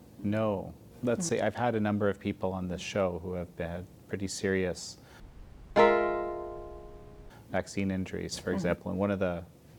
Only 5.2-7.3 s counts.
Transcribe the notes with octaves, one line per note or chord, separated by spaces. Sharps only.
G#3 F4 A#4 E5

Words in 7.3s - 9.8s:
vaccine injuries, for mm-hmm. example, and one of the